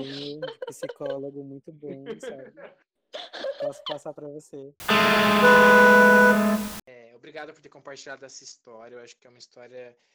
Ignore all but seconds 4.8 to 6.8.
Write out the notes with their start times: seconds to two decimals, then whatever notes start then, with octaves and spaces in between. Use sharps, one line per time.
4.90 G#3 A3
5.43 B4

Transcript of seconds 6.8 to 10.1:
É, obrigado por ter compartilhado essa história. Eu acho que é uma história,